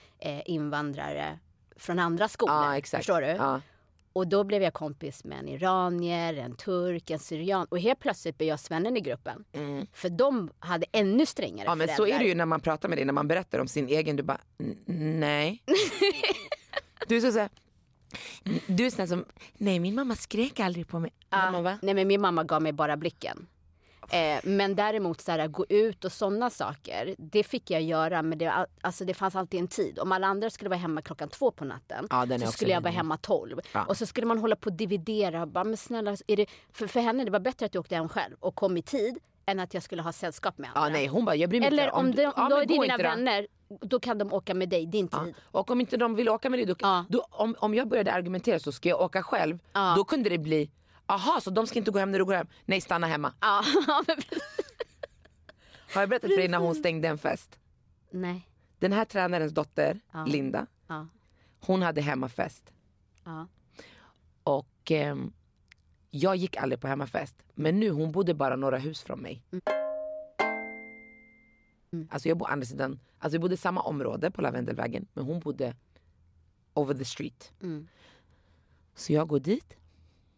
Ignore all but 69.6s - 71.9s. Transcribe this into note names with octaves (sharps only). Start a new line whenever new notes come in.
C#4 C5 D#5
A3 C4 D#4 C7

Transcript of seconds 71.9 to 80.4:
Alltså jag bodde andra sidan, alltså vi bodde i samma område på Lavendelvägen. Men hon bodde over the street. Så jag går dit.